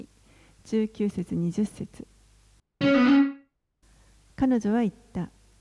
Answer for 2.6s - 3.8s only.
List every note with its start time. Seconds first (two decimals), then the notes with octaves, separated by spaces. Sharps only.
2.81 C#4
2.94 B3
3.06 C#4